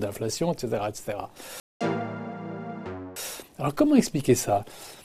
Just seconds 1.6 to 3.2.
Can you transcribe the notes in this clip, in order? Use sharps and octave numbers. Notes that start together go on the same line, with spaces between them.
A2 E3 G3 A#3 F5
F#2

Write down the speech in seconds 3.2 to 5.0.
Alors comment expliquer ça?